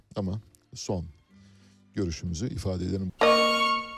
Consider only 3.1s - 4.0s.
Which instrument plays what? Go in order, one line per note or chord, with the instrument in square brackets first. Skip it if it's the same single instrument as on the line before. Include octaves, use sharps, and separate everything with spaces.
[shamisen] A#3 D#5 [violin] C#6 F6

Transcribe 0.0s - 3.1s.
ama son görüşümüzü ifade.